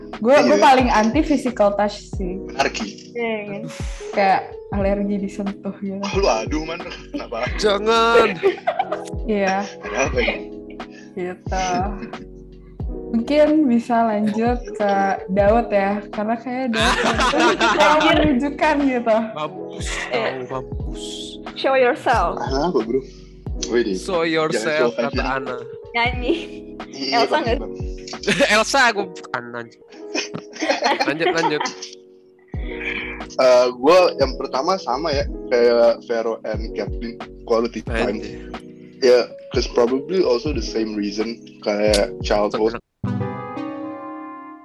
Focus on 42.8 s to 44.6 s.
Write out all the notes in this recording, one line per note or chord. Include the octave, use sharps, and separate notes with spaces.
G#2 B2 G3 B3
C3 G#4 B4 G5 D6 A6
C#4 D#4
F4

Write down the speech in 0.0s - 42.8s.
gue gue Iya. paling anti physical touch sih Anarki. Iya kayak alergi disentuh gitu. Oh, lu aduh man. Kenapa? Jangan. Iya, Ada apa ini? gitu. Mungkin bisa lanjut ke Daud ya, karena kayak Daud yang menunjukkan gitu. Eh. kau mampus. show yourself Ah, apa bro? Wih. So yourself show kata. Ana. nyanyi Iya, Elsa nggak? Elsa gue Ana. anjing. Lanjut lanjut. Eh, gue yang pertama sama ya kayak Vero and Kathleen quality time. Ya, cause probably also the same reason kayak childhood.